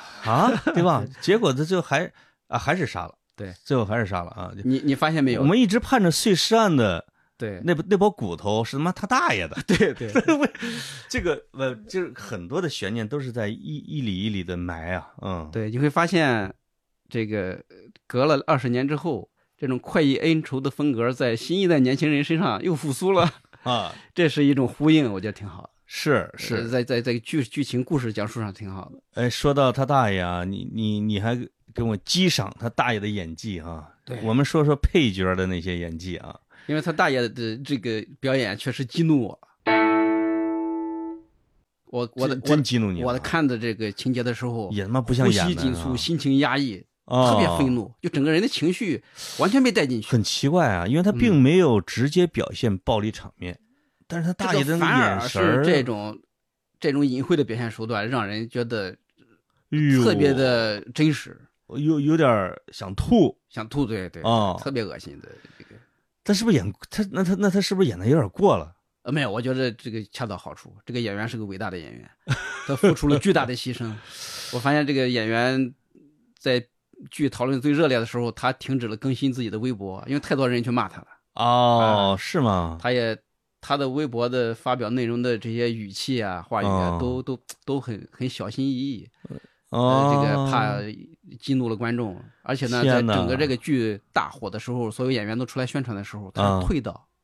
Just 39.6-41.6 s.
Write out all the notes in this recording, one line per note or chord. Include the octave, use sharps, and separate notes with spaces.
E4 A4 C#5 E5